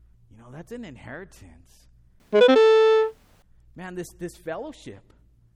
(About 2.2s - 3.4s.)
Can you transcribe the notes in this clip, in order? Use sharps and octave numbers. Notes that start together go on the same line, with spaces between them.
G#3
B4
C4
A4